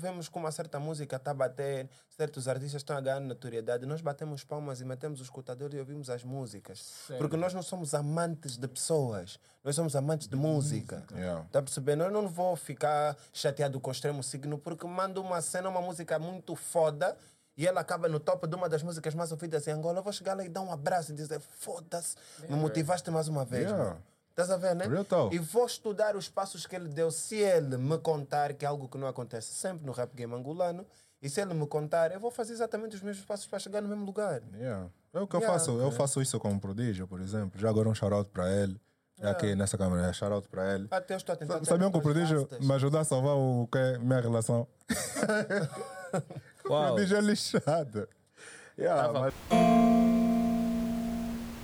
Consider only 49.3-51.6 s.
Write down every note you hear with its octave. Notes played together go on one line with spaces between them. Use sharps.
F3 A3 A#3